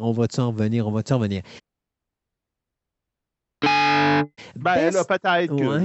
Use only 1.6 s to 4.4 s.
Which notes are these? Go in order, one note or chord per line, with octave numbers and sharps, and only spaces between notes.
D3 G#5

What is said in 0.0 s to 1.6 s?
On va-tu en revenir? On va-tu en revenir?